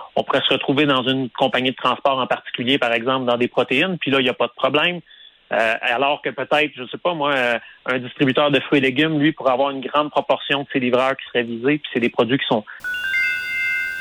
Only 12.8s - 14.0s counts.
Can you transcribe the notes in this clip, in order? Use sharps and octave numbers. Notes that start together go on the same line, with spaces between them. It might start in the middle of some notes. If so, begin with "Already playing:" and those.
F#6
F7
G6
C7
E7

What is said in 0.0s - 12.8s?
on pourrait se retrouver dans une compagnie de transport en particulier, par exemple, dans des protéines, puis là, il n'y a pas de problème. Euh, alors que peut-être, je ne sais pas moi, un distributeur de fruits et légumes, lui, pourrait avoir une grande proportion de ses livreurs qui seraient visés, puis c'est des produits qui sont